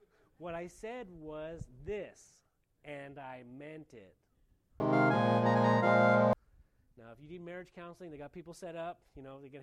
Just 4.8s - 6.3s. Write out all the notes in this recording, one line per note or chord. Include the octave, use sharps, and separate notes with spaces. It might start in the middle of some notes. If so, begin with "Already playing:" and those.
Already playing: C3 D#3 G#3
F5
A#2 F3 G#3 G#5
A#5
G#5
A#5
A#2 F3 G#3 F5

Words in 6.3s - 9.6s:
Now, if you need marriage counseling, they got people set up, you know, they can